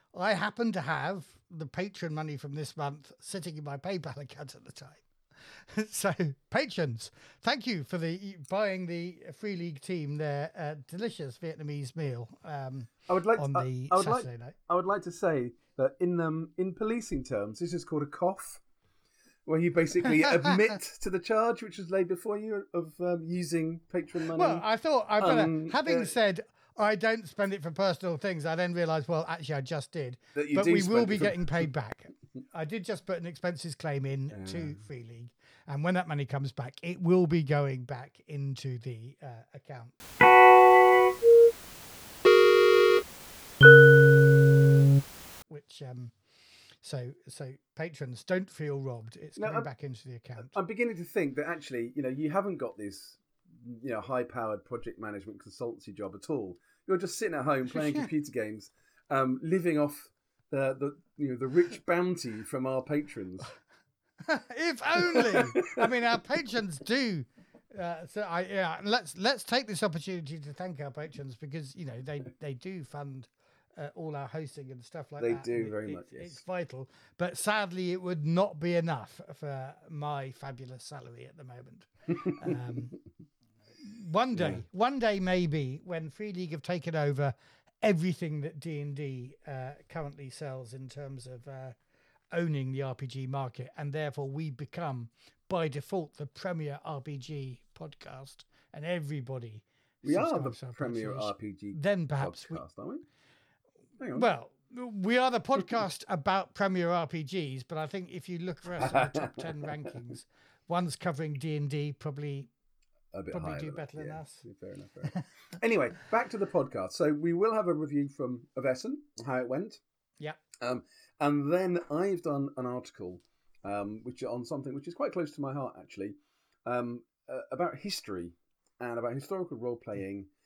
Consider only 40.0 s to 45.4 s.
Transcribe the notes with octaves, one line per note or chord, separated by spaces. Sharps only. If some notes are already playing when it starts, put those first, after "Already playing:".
F#4 B4 A5
A#4
F#4 G#4 A#4
C#3 A#4 F#6 G7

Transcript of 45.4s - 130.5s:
Which, um, so so patrons don't feel robbed. It's No, going I'm- back into the account. I'm beginning to think that actually, you know, you haven't got this, you know, high-powered project management consultancy job at all. You're just sitting at home playing computer games, um, living off the, the you know the rich bounty from our patrons. if only. I mean, our patrons do. Uh, so I yeah, let's let's take this opportunity to thank our patrons because you know they they do fund uh, all our hosting and stuff like They that. They do it- very it- much, yes. It's vital, but sadly, it would not be enough for my fabulous salary at the moment. Um, one day, one day maybe when Free League have taken over everything that D and D uh, currently sells in terms of uh, owning the RPG market, and therefore we become by default the premier RPG podcast, and everybody. We are the premier podcast. RPG Then perhaps we, podcast, aren't we? Hang on. well, we are the podcast about Premier RPGs, but I think if you look for us in the top ten rankings, one's covering D and D, probably a bit probably higher do better than yeah, us. Fair enough. Fair enough. anyway, back to the podcast. So we will have a review from of Essen, how it went. yeah. Um, and then I've done an article, um, which on something which is quite close to my heart actually, um, uh, about history and about historical role playing